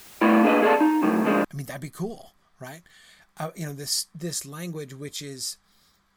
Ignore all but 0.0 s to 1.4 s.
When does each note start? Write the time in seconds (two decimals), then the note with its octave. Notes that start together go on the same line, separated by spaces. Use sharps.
0.21 G3 A3 B3 E4 D5
0.43 A#3 D4 G#4 B4 D#5
0.62 A#3 G#4 A4 C5 D5 A5
0.81 D#4
1.03 F#2 A2 D#3
1.24 D#2 C#3 F3 G#3 B3 D4